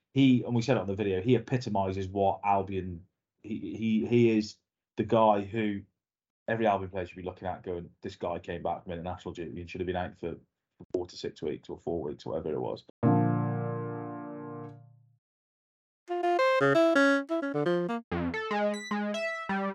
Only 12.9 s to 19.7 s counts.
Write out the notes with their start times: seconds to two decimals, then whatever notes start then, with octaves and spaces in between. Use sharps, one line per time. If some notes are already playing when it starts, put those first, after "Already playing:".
13.03 A#2 D3 F3
16.10 F4
16.23 F4
16.39 C5
16.60 C#3
16.74 E4
16.95 C#4
17.30 E4
17.42 C#4
17.54 D3
17.66 F3
17.88 A#3
18.12 F2
18.34 A4
18.51 G#3
18.74 B6
18.91 G#3
19.14 E5
19.49 G3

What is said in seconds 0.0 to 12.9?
He and we said it on the video. He epitomises what Albion. He he he is the guy who every Albion player should be looking at, going, this guy came back from international duty and should have been out for four to six weeks or four weeks, whatever it was.